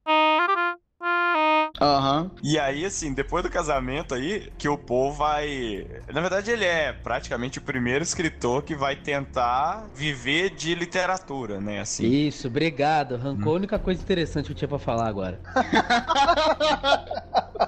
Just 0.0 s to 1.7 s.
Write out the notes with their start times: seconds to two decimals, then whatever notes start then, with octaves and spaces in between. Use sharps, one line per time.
0.08 D#4
0.39 F4
0.48 G4
0.56 F4
1.03 F4
1.35 D#4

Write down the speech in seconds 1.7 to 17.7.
Aham. E aí, assim, depois do casamento aí, que o Paul vai. Na verdade, ele é praticamente o primeiro escritor que vai tentar viver de literatura, né? Assim. Isso, obrigado. Arrancou a única coisa interessante que eu tinha pra falar agora.